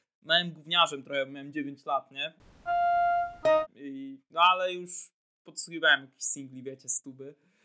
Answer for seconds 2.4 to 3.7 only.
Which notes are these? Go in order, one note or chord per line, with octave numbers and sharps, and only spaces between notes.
F5
D#4 D#5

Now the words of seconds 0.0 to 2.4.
małym gówniarzem trochę, miałem 9 lat, nie?